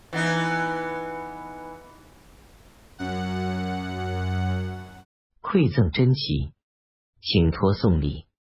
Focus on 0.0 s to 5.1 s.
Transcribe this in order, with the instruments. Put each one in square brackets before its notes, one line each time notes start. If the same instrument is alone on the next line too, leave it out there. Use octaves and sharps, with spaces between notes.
[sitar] E3 B3 D#4
[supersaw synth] F#2 F#5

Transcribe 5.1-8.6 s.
馈赠珍奇，请托送礼，